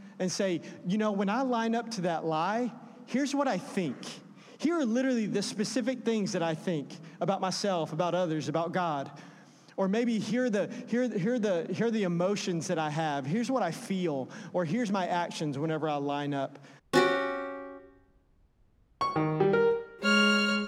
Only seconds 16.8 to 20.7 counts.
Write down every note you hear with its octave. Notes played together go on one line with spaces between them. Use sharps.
C#4 F#4 G4
C#6
D#3
G3
A#4
G#3 C#5 F6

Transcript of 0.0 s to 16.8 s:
and say, you know, when I line up to that lie, here's what I think. Here are literally the specific things that I think about myself, about others, about God. Or maybe here are the, here, here, the, here the emotions that I have. Here's what I feel. Or here's my actions whenever I line up